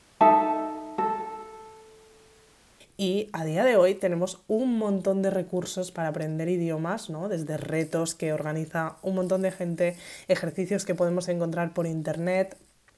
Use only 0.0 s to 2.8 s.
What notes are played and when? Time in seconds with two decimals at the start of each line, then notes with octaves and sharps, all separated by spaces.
0.21 D#4 A4 E5 A5
0.98 A4